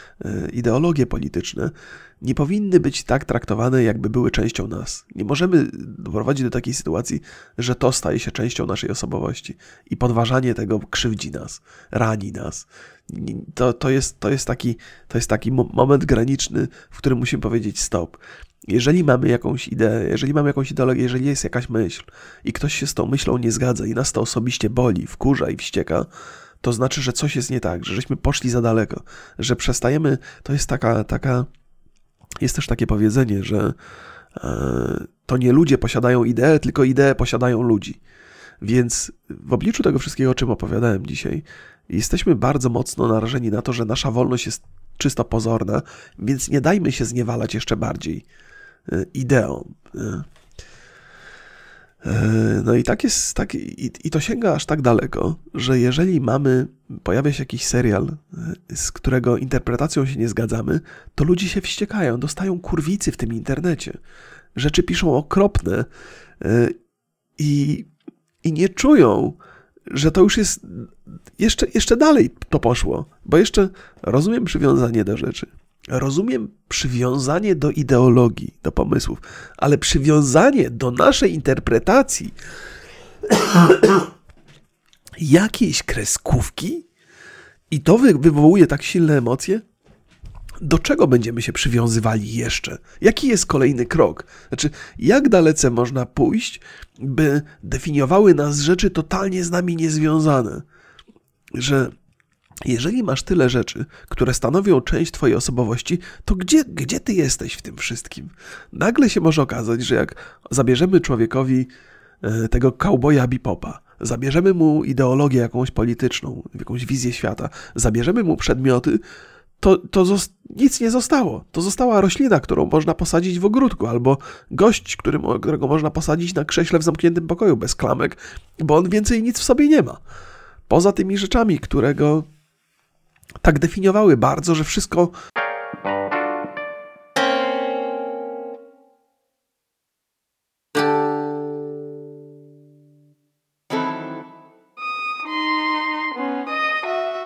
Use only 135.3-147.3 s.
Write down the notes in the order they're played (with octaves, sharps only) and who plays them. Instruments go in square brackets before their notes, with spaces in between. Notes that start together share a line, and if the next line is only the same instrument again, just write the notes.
[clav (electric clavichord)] G#4 A#4 C#5 D5 F5 G5
G2 B4 A#5
D4 F4 F#4 A4 D5
D5
[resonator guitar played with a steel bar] A#3 C4 C#4
[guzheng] D3 G4 A4
[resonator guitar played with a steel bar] D#3 E3 F#3 C4 E4 A4
[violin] D#6
D#4 C6
B3 C#4
D#5 D#6
F#4 E5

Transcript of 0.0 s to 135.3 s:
e, ideologie polityczne, nie powinny być tak traktowane, jakby były częścią nas. Nie możemy doprowadzić do takiej sytuacji, że to staje się częścią naszej osobowości i podważanie tego krzywdzi nas, rani nas. To, to, jest, to, jest, taki, to jest taki moment graniczny, w którym musimy powiedzieć stop. Jeżeli mamy jakąś ideę, jeżeli mamy jakąś ideologię, jeżeli jest jakaś myśl i ktoś się z tą myślą nie zgadza i nas to osobiście boli, wkurza i wścieka, to znaczy, że coś jest nie tak, że żeśmy poszli za daleko, że przestajemy. To jest taka, taka jest też takie powiedzenie, że e, to nie ludzie posiadają ideę, tylko idee posiadają ludzi. Więc w obliczu tego wszystkiego, o czym opowiadałem dzisiaj, jesteśmy bardzo mocno narażeni na to, że nasza wolność jest czysto pozorna, więc nie dajmy się zniewalać jeszcze bardziej e, ideą. E, E, no i tak jest, tak, i, i, to sięga aż tak daleko, że jeżeli mamy, pojawia się jakiś serial, e, z którego interpretacją się nie zgadzamy, to ludzie się wściekają, dostają kurwicy w tym internecie. Rzeczy piszą okropne e, i, i nie czują, że to już jest, jeszcze, jeszcze dalej to poszło, bo jeszcze rozumiem przywiązanie do rzeczy. Rozumiem przywiązanie do ideologii, do pomysłów, ale przywiązanie do naszej interpretacji jakiejś kreskówki i to wywołuje tak silne emocje? Do czego będziemy się przywiązywali jeszcze? Jaki jest kolejny krok? Znaczy, jak dalece można pójść, by definiowały nas rzeczy totalnie z nami niezwiązane? Że jeżeli masz tyle rzeczy, które stanowią część Twojej osobowości, to gdzie, gdzie Ty jesteś w tym wszystkim? Nagle się może okazać, że jak zabierzemy człowiekowi e, tego cowboya bipopa, zabierzemy mu ideologię jakąś polityczną, jakąś wizję świata, zabierzemy mu przedmioty, to, to nic nie zostało. To została roślina, którą można posadzić w ogródku, albo gość, którym, którego można posadzić na krześle w zamkniętym pokoju bez klamek, bo on więcej nic w sobie nie ma. poza tymi rzeczami, które go tak definiowały bardzo, że wszystko,